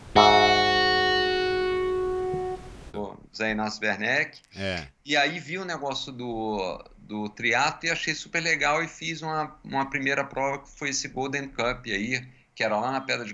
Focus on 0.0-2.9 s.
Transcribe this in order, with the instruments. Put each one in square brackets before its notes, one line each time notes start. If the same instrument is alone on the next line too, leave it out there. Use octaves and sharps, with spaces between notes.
[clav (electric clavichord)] G#2 E5 [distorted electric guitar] F#4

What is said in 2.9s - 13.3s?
por Zé Inácio Werneck. É. E aí vi o negócio do, do triatlo e achei super legal e fiz uma, uma primeira prova que foi esse Golden Cup aí, que era lá na Pedra de